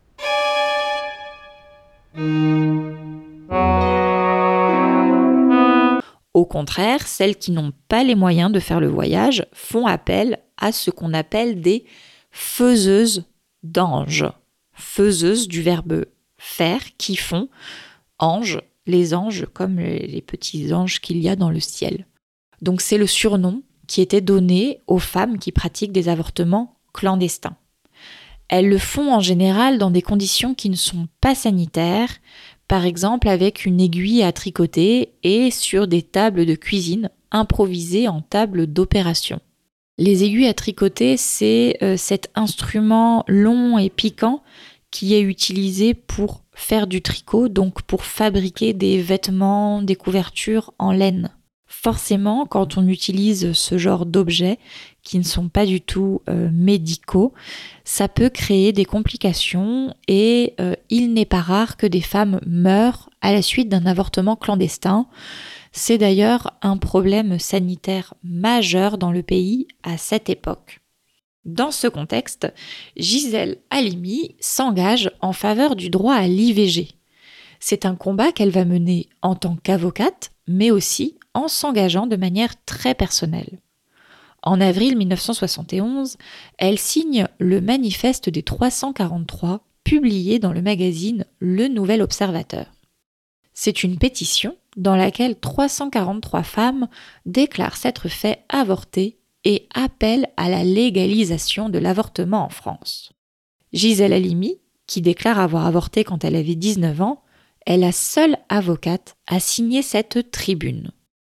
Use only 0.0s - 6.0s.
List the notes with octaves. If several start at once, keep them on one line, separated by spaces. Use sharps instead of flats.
D5 G#5
D#3 D#4
E2 F#3
B4 D#5
C4 E4
B3